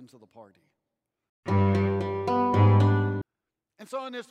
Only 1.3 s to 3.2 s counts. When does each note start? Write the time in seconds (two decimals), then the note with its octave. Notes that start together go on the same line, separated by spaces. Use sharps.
1.48 G2 G3
1.75 G3
2.01 G3
2.27 B3
2.54 G#2 G3
2.80 D4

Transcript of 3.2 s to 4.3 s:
And so, in this